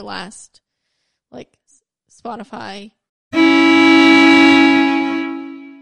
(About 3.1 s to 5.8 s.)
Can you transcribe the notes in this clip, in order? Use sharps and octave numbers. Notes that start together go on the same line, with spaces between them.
C#4 E4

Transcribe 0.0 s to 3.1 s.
last like Spotify,